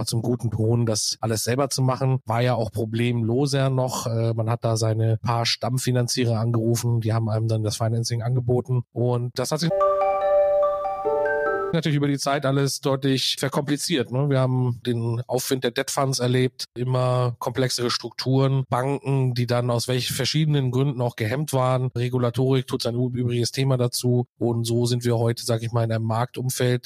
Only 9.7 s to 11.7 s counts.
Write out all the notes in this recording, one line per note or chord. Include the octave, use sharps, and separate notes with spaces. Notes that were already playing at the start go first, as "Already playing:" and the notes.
Already playing: G4 D5
D6
G5
D5
D5
D6
G5
A4 D5
G6
G4 E6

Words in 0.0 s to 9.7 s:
zum guten Ton, das alles selber zu machen. War ja auch problemloser noch. Äh, man hat da seine paar Stammfinanzierer angerufen, die haben einem dann das Financing angeboten. Und das hat sich